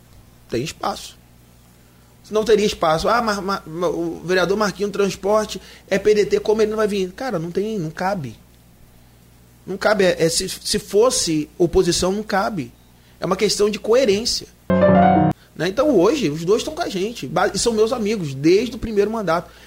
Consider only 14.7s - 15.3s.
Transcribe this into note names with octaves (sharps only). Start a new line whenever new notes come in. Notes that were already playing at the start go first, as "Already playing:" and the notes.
Already playing: F#2 C5
D5
F#2
F5
F#5
D#3